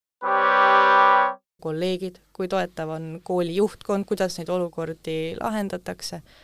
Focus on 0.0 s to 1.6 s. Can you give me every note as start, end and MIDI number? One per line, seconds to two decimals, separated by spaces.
0.24 1.29 55
0.24 1.29 60
0.24 1.29 67
0.24 1.29 71
0.24 1.29 73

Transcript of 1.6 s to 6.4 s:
kolleegid, kui toetav on kooli juhtkond, kuidas neid olukordi lahendatakse,